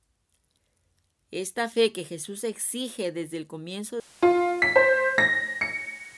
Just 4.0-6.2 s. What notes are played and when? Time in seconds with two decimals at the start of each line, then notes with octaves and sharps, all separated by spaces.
4.22 F4
4.62 B6
4.76 C5
5.18 A#6
5.61 C#7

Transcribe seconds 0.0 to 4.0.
Esta fe que Jesús exige desde el comienzo